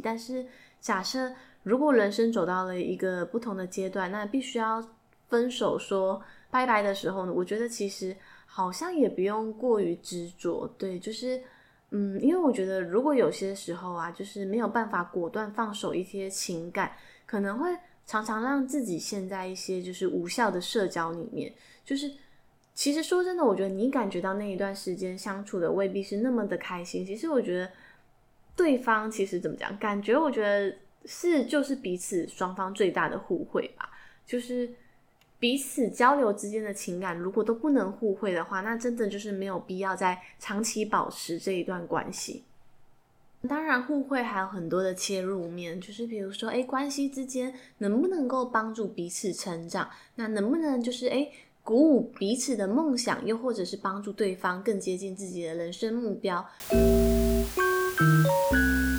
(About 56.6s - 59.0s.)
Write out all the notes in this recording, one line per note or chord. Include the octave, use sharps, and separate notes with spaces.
A1 A#3 G4 E5
F#4 C#6 G6
D#3 E4 E6 G6
C#5 A#5
C2 C4 F#6 G#6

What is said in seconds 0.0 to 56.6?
但是假设如果人生走到了一个不同的阶段，那必须要分手说。拜拜的时候呢，我觉得其实好像也不用过于执着，对，就是，嗯，因为我觉得如果有些时候啊，就是没有办法果断放手一些情感，可能会常常让自己陷在一些就是无效的社交里面。就是，其实说真的，我觉得你感觉到那一段时间相处的未必是那么的开心。其实我觉得对方其实怎么讲，感觉我觉得是就是彼此双方最大的互惠吧，就是。彼此交流之间的情感，如果都不能互惠的话，那真的就是没有必要再长期保持这一段关系。当然，互惠还有很多的切入面，就是比如说，诶，关系之间能不能够帮助彼此成长？那能不能就是诶，鼓舞彼此的梦想，又或者是帮助对方更接近自己的人生目标？